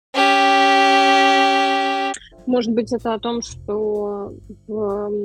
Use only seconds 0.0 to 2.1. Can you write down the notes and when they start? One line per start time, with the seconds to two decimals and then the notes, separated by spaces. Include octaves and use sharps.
0.14 C#4 G4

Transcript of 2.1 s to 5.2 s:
Может быть, это о том, что в